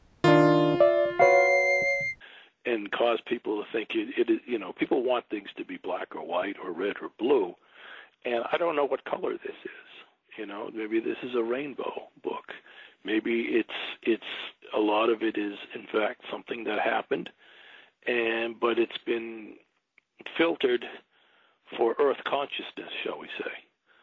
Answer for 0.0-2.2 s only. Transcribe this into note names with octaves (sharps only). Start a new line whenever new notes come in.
D#3 D4 F4
D5 E5
F#4 B4 C#5 F5 C7